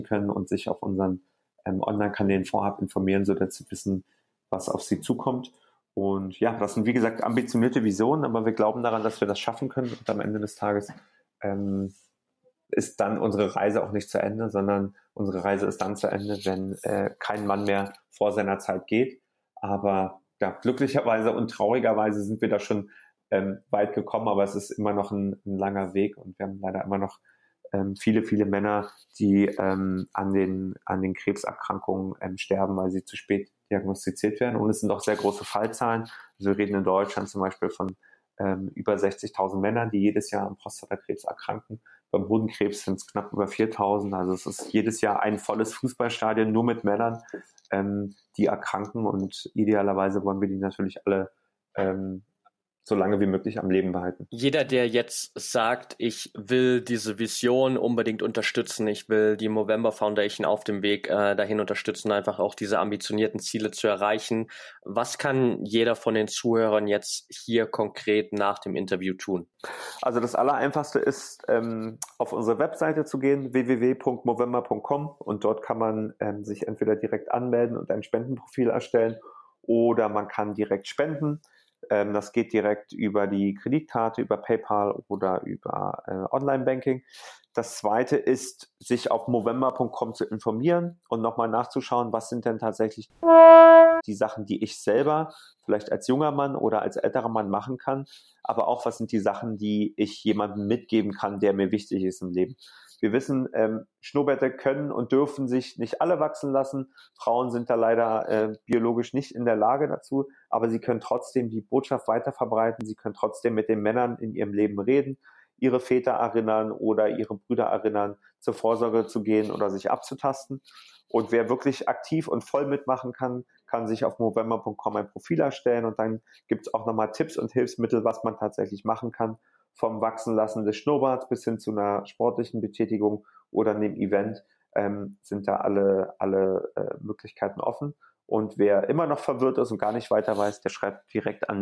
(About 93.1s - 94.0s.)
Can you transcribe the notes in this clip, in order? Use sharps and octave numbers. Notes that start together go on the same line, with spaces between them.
E4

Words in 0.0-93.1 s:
können und sich auf unseren ähm, Online-Kanälen vorab informieren, sodass sie wissen, was auf sie zukommt. Und ja, das sind wie gesagt ambitionierte Visionen, aber wir glauben daran, dass wir das schaffen können. Und am Ende des Tages ähm, ist dann unsere Reise auch nicht zu Ende, sondern unsere Reise ist dann zu Ende, wenn äh, kein Mann mehr vor seiner Zeit geht. Aber ja, glücklicherweise und traurigerweise sind wir da schon ähm, weit gekommen, aber es ist immer noch ein, ein, langer Weg und wir haben leider immer noch ähm, viele, viele Männer, die ähm, an, den, an den Krebserkrankungen ähm, sterben, weil sie zu spät diagnostiziert werden. Und es sind auch sehr große Fallzahlen. Also wir reden in Deutschland zum Beispiel von ähm, über 60.000 Männern, die jedes Jahr an Prostatakrebs erkranken. Beim Hodenkrebs sind es knapp über 4.000. Also es ist jedes Jahr ein volles Fußballstadion nur mit Männern, ähm, die erkranken. Und idealerweise wollen wir die natürlich alle ähm, so lange wie möglich am Leben behalten. Jeder, der jetzt sagt, ich will diese Vision unbedingt unterstützen, ich will die Movember Foundation auf dem Weg äh, dahin unterstützen, einfach auch diese ambitionierten Ziele zu erreichen, was kann jeder von den Zuhörern jetzt hier konkret nach dem Interview tun? Also das Allereinfachste ist, ähm, auf unsere Webseite zu gehen, www.movember.com und dort kann man ähm, sich entweder direkt anmelden und ein Spendenprofil erstellen oder man kann direkt spenden. Ähm, das geht direkt über die Kreditkarte, über PayPal oder über äh, Online-Banking. Das zweite ist, sich auf movember.com zu informieren und nochmal nachzuschauen, was sind denn tatsächlich